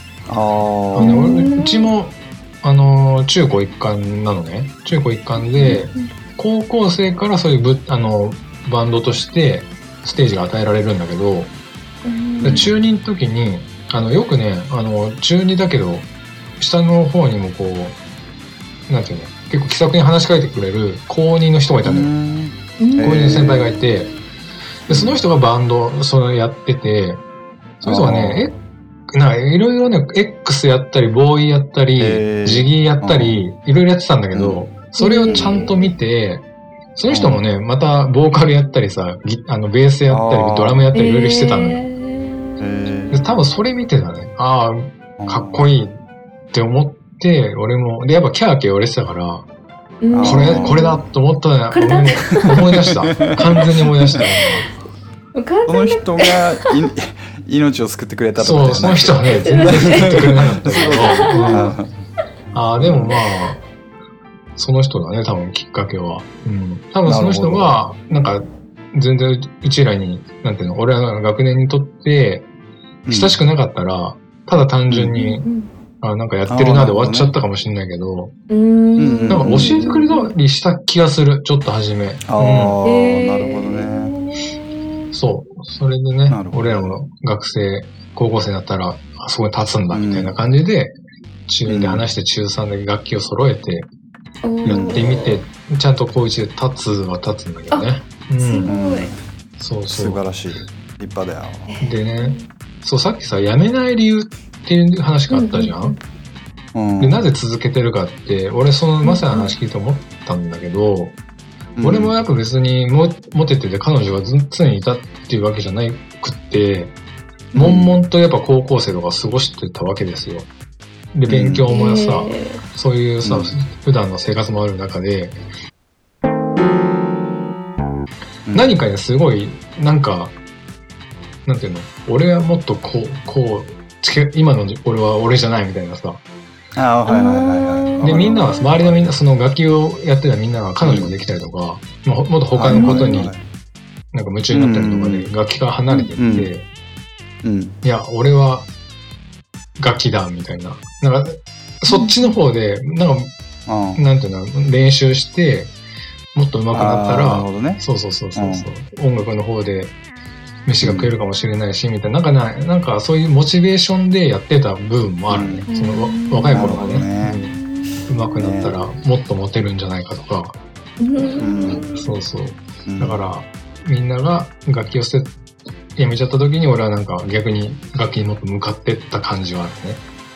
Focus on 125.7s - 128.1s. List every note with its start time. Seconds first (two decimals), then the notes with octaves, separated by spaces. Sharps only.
126.24 D#3 A3 C4
126.57 F3 F#3
127.78 C#2